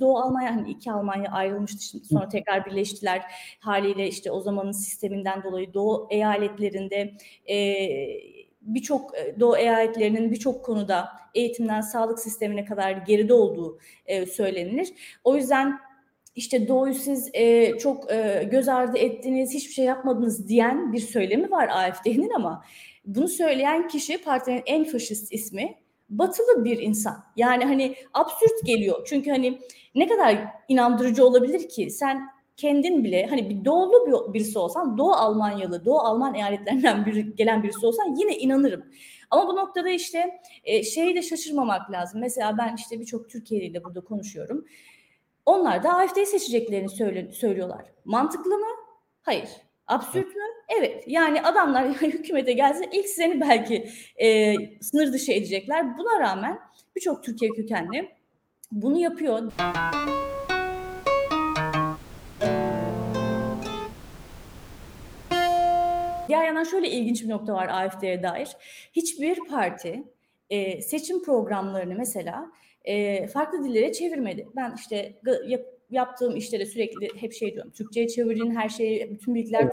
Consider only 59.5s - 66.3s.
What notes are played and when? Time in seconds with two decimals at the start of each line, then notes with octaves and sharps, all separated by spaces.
59.59 F3
59.74 E3
59.93 D4
60.07 C#5
60.49 F#4
61.06 C#5
61.31 D#4
61.56 D#3
61.73 D#3
62.41 A#2 D3 E3 F#3 G#3 A3 F#4
62.76 F3
63.14 C3 C5
63.62 G#4 A4
65.31 F4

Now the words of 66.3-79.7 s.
Diğer yandan şöyle ilginç bir nokta var AFD'ye dair. Hiçbir parti e, seçim programlarını mesela e, farklı dillere çevirmedi. Ben işte yap, yaptığım işlere sürekli hep şey diyorum. Türkçe'ye çevirin her şeyi, bütün bilgiler.